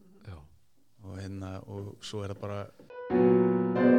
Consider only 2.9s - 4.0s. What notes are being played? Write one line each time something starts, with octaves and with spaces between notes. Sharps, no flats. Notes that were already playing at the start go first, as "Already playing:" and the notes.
Already playing: B4
A#2 F#3 B3
B2 G#3 B3 C5 D5